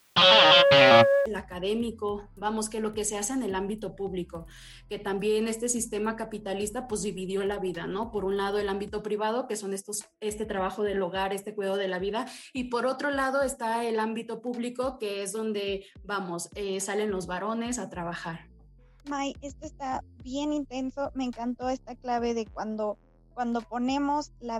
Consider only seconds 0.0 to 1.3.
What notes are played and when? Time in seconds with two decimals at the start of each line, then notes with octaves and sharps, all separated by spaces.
0.18 F3
0.21 F#3 C#5
0.32 A3
0.43 D#3
0.51 F3
0.72 C#3
0.81 C3
0.91 A#2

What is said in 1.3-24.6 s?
el académico, vamos, que lo que se hace en el ámbito público, que también este sistema capitalista pues dividió la vida. ¿No? Por un lado el ámbito privado, que son estos, este trabajo del hogar, este cuidado de la vida, y por otro lado está el ámbito público, que es donde, vamos, eh, salen los varones a trabajar. May, esto está bien intenso, me encantó esta clave de cuando cuando ponemos la